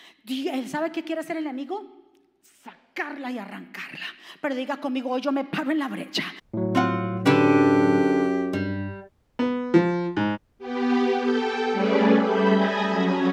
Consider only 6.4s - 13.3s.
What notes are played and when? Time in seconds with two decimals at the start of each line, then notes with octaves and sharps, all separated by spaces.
6.54 A2 F#3
6.75 C4 F4 F#5
7.26 F#2 D3 D4 G4 B4
8.53 G2 G3
9.39 B3
9.74 F3
10.17 G#2
10.59 B3 G4
11.21 A4 G5
11.72 G3 A3 C#4 G#4 B4 D5
12.17 G3 A4 E5 B5 G6
12.53 G#5 A5 B5 D#6 G#6 A#6
12.90 F#3 C#4